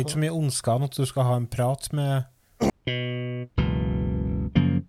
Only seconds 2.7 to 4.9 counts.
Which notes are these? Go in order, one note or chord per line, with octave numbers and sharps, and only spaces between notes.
B2
F#1 C#2 B2 E3
F#2 C#3 F3 A#3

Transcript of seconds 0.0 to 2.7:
er ikke så mye ondskap at du skal ha en prat med